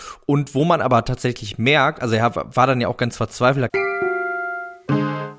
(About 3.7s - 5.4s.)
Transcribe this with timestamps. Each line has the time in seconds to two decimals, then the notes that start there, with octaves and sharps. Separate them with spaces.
3.74 G4 F5 B6 C7 D7
4.02 F4 F#4
4.89 D3 G#3 C5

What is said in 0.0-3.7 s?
Und wo man aber tatsächlich merkt, also er war dann ja auch ganz verzweifelt, hat